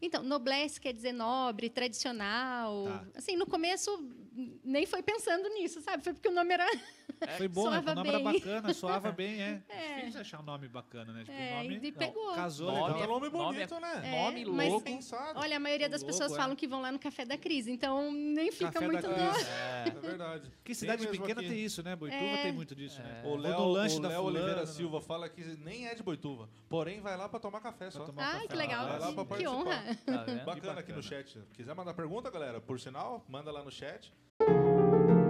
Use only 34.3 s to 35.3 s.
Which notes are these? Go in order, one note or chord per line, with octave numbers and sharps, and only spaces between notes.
A4
D2 C#3 F3 A#3 D#4 G#4
G#4
G4
A4
F3 A3 A#4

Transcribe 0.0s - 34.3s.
Então, noblesse quer dizer nobre, tradicional. Tá. Assim, no começo nem foi pensando nisso, sabe? Foi porque o nome era. Foi bom, né? soava O nome era bem. bacana, soava bem, é. É. Difícil achar um nome bacana, né? Tipo, É, nome e pegou. casou Nome legal. É um nome Nome bonito, é- né? É, Nome mas- louco. Pensado. Olha, a maioria das Louco, pessoas é. falam que vão lá no Café da Crise, então nem fica Café muito no... É, verdade. Que cidade pequena aqui. tem isso, né? Boituva É. tem muito disso, né? O Ou Léo, o da Léo Oliveira né? Silva fala que nem é de Boituva, porém vai lá pra tomar café só. tomar Ai, café. que legal. Vai lá pra que participar. honra. Tá vendo? Bacana aqui bacana. no chat. Quiser mandar pergunta, galera, por sinal, manda lá no chat.